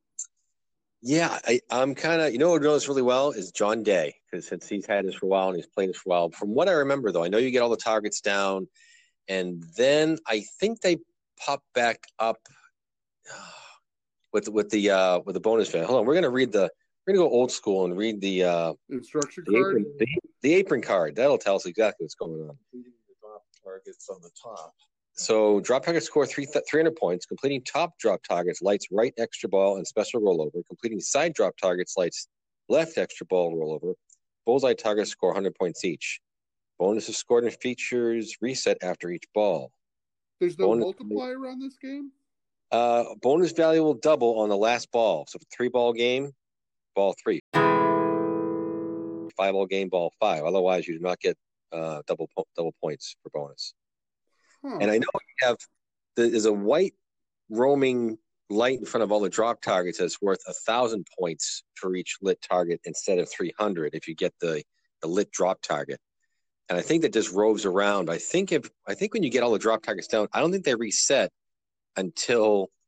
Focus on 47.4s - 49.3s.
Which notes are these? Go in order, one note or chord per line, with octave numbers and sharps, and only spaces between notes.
A2 C3 E3 G#3 A3